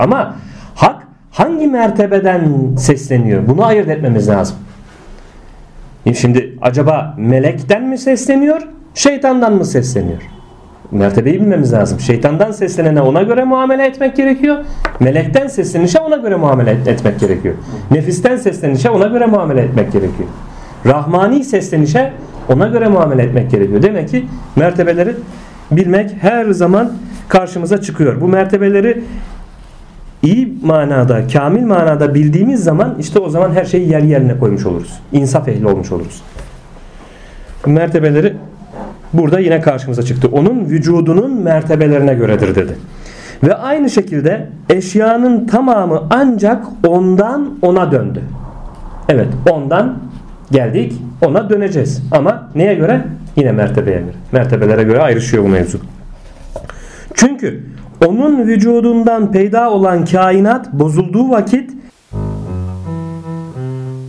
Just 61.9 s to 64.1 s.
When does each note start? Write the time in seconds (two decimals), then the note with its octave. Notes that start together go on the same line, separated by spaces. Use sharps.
62.12 G#1
62.45 F#2
62.83 E3
63.23 E3
63.53 C3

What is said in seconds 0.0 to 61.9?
Ama hak hangi mertebeden sesleniyor? Bunu ayırt etmemiz lazım. Şimdi acaba melekten mi sesleniyor? Şeytandan mı sesleniyor? Mertebeyi bilmemiz lazım. Şeytandan seslenene ona göre muamele etmek gerekiyor. Melekten seslenişe ona göre muamele etmek gerekiyor. Nefisten seslenişe ona göre muamele etmek gerekiyor. Rahmani seslenişe ona göre muamele etmek gerekiyor. Demek ki mertebeleri bilmek her zaman karşımıza çıkıyor. Bu mertebeleri iyi manada, kamil manada bildiğimiz zaman işte o zaman her şeyi yer yerine koymuş oluruz. İnsaf ehli olmuş oluruz. Bu mertebeleri burada yine karşımıza çıktı. Onun vücudunun mertebelerine göredir dedi. Ve aynı şekilde eşyanın tamamı ancak ondan ona döndü. Evet ondan geldik ona döneceğiz. Ama neye göre? Yine mertebeye göre. Mertebelere göre ayrışıyor bu mevzu. Çünkü onun vücudundan peyda olan kainat bozulduğu vakit